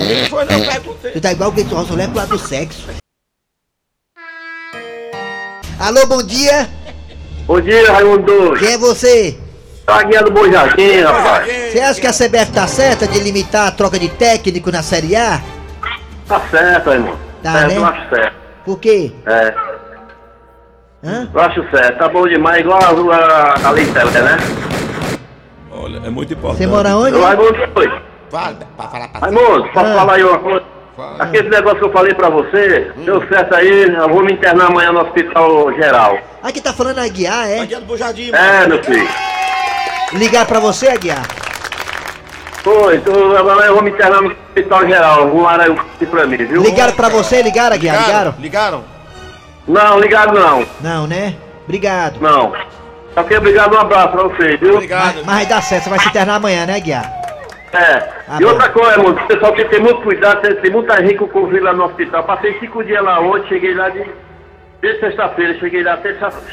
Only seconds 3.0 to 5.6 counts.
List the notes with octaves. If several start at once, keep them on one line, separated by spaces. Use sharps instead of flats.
E4
A#3 D#5
G3 A#5